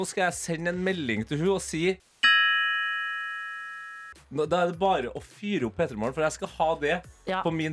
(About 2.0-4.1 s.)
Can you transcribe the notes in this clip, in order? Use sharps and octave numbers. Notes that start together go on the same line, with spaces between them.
E6 G#6 A#6 D#7 F#7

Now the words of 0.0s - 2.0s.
skal jeg sende en melding til hun og si